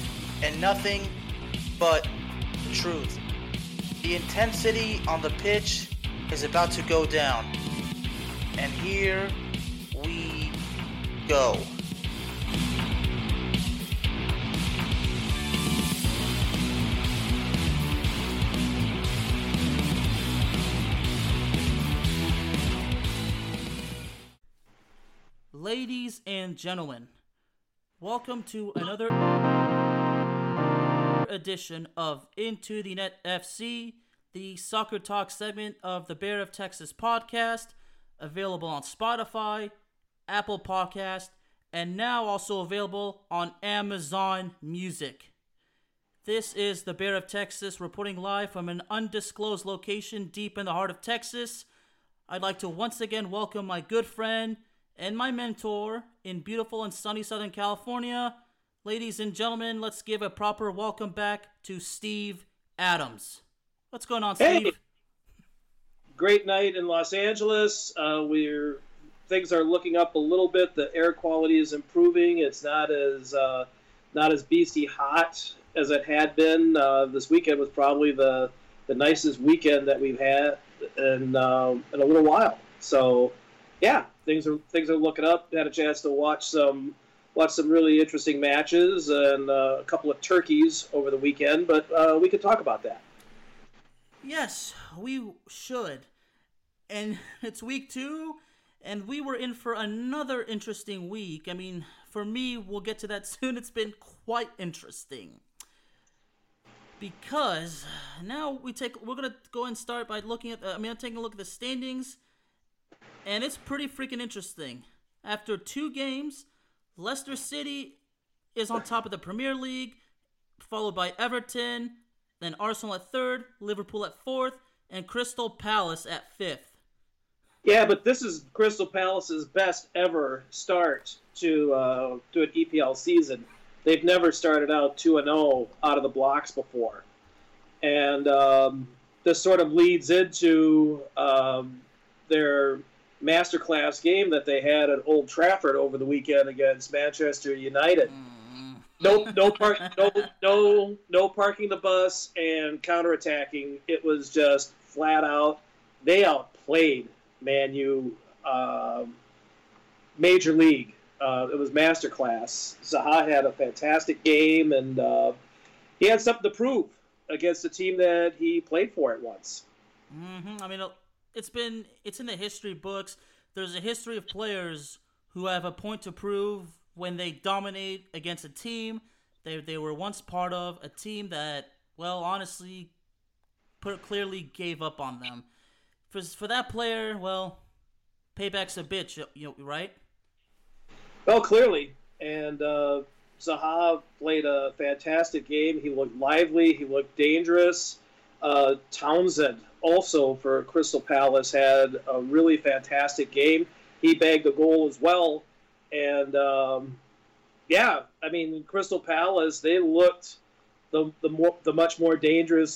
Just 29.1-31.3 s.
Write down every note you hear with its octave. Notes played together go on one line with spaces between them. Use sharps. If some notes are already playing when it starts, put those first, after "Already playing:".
Already playing: C3 F3 A#3
D4 F4
C4 D#4
C3 F3 A#3
C3 D#3 A#3 D4 F4